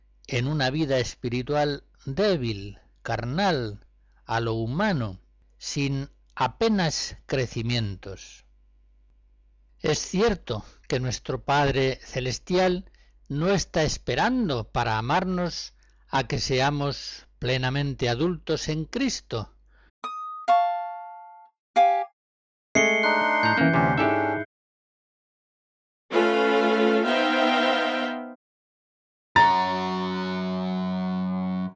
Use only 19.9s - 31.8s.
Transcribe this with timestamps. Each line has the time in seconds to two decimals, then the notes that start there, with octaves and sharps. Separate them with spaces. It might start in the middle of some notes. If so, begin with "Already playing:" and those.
20.04 D#6
20.48 F5 A5 C#6
21.76 G4 F5 G#5 D6
22.75 G#3 A3 C7 C#7 G7
23.03 D4 D#4 C6 F#6
23.43 A2 A#5 G6
23.57 F#2 E3 A#3
23.74 D2 C3 C#4 G4
23.98 G#2 C#4 D4 E4 G4 A4 E5
26.10 A3 C#4 F4 A4 B4 F5
27.05 B3 D#4 C5 E5 F5 G5
29.36 F#2 F#3 A#5 A6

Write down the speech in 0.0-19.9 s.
en una vida espiritual débil, carnal, a lo humano, sin apenas crecimientos. Es cierto que nuestro Padre Celestial no está esperando para amarnos a que seamos plenamente adultos en Cristo,